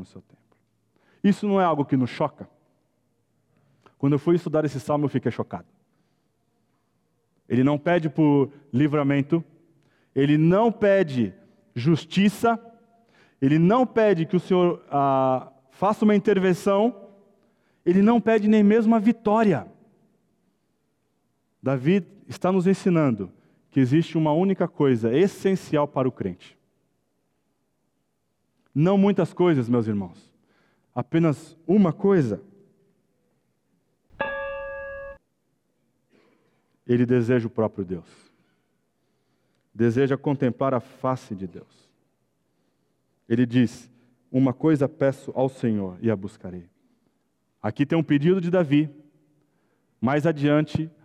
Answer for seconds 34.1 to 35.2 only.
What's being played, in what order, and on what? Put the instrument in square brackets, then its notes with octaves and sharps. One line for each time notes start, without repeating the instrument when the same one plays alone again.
[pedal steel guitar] C#5 A5 D6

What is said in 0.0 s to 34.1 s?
no seu tempo. Isso não é algo que nos choca? Quando eu fui estudar esse salmo, eu fiquei chocado. Ele não pede por livramento, ele não pede justiça, ele não pede que o Senhor ah, faça uma intervenção, ele não pede nem mesmo a vitória. Davi está nos ensinando que existe uma única coisa essencial para o crente. Não muitas coisas, meus irmãos apenas uma coisa.